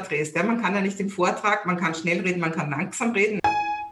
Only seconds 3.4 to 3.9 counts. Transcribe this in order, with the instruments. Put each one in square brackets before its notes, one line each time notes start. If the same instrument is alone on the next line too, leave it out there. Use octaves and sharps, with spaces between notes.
[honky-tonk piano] G#5